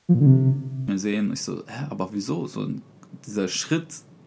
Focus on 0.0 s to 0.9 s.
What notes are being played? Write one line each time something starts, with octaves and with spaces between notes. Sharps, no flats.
F3
A#2
D3
C3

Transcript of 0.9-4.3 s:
mehr sehen. Und ich so, hä, aber wieso? So, dieser Schritt